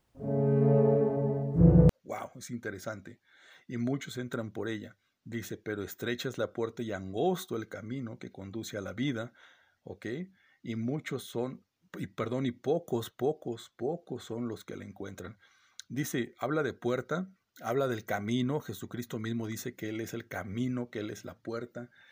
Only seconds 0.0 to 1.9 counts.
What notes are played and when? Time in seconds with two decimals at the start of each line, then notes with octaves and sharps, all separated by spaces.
0.18 C#3 A3
1.55 B1 F2 D3 E3 F3